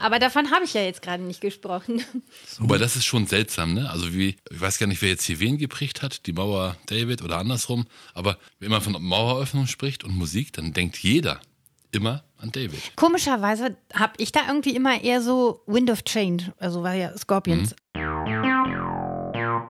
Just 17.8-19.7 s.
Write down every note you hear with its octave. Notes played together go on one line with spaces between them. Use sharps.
D#2
A2
C4
F1
A#2